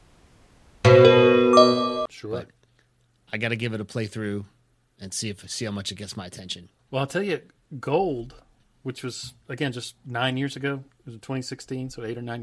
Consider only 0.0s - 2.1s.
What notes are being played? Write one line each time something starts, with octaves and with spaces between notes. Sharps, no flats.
B2
A#4
D#5 D6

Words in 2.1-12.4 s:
Sure. But I got to give it a playthrough and see if see how much it gets my attention. Well, I'll tell you, Gold, which was again just nine years ago, it was in 2016, so eight or nine